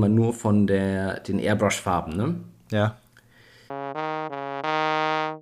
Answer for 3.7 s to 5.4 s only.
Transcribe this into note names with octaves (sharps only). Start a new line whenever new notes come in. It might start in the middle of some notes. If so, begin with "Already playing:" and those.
Already playing: C#3
D#3
C#3
D#3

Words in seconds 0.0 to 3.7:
mal nur von der, den Airbrush-Farben, ne? Ja.